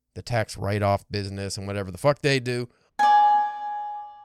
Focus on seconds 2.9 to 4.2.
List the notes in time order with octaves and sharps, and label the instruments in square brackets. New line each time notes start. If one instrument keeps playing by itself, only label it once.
[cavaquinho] D5 G#5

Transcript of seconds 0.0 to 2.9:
the tax write off business and whatever the fuck they do.